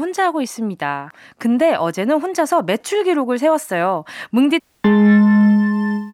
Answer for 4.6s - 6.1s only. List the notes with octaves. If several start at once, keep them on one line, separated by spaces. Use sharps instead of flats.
G#3 A5 C6 A6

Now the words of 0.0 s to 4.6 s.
혼자 하고 있습니다. 근데 어제는 혼자서 매출 기록을 세웠어요. 뭉디